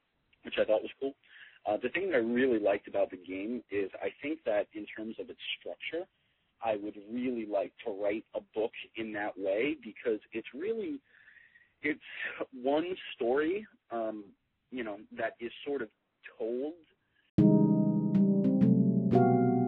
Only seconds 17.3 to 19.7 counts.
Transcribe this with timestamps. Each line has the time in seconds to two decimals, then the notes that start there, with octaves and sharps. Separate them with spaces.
17.38 C#3 E3 G3 G#3 D#4
18.15 G3
18.44 C4
18.61 C3 F#3 A3
19.11 B2 B3 F#4 G4 F5